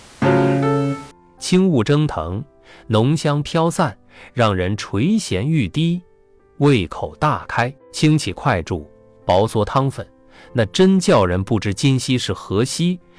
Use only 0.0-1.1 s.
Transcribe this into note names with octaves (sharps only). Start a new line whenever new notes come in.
A2 C#3 F3 F#3
A4